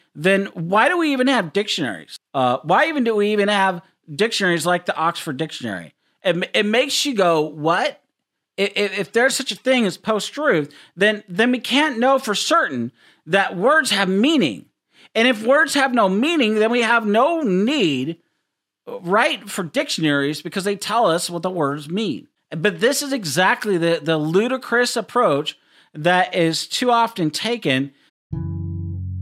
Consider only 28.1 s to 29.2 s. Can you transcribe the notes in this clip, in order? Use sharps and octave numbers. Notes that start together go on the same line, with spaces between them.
F#2 C#3 E3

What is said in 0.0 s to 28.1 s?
then why do we even have dictionaries? Uh, why even do we even have dictionaries like the Oxford Dictionary? It, it makes you go, what? If, if there's such a thing as post truth, then then we can't know for certain that words have meaning. And if words have no meaning, then we have no need, right, for dictionaries because they tell us what the words mean. But this is exactly the, the ludicrous approach that is too often taken